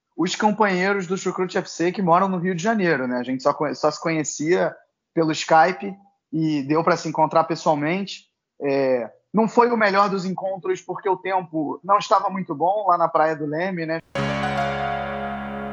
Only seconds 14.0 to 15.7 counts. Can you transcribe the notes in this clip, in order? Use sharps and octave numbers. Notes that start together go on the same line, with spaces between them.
C#2 C#3 G#3 C#5
D5
F#5
F5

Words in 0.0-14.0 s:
os companheiros do Chucrute FC que moram no Rio de Janeiro. Né? A gente só, só se conhecia pelo Skype e deu para se encontrar pessoalmente. É, não foi o melhor dos encontros porque o tempo não estava muito bom lá na Praia do Leme, né?